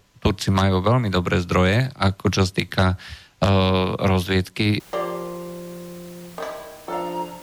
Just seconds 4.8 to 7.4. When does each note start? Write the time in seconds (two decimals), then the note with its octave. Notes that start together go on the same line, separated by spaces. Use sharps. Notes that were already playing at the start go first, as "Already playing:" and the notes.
4.93 F3 A#3 G4 D5 C6
6.38 D#3 G3 E4
6.88 F3 D4 A4 F5 A#5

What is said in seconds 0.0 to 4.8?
Turci majú veľmi dobré zdroje, ako čo sa týka Eh, rozviedky.